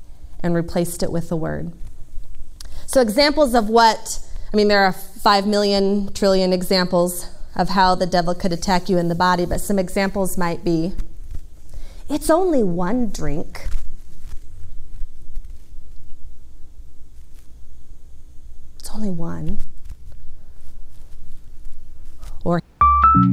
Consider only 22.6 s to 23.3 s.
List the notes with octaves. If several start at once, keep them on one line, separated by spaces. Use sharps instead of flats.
C#2 D6
E6
B2 F#3 C#4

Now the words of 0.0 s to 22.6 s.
and replaced it with the word. So, examples of what, I mean, there are five million trillion examples of how the devil could attack you in the body, but some examples might be it's only one drink. It's only one. Or